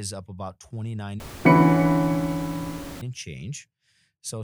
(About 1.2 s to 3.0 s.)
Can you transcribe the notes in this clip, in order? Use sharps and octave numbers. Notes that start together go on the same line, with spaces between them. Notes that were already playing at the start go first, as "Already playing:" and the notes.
D3 E3 C#4 B5 C#7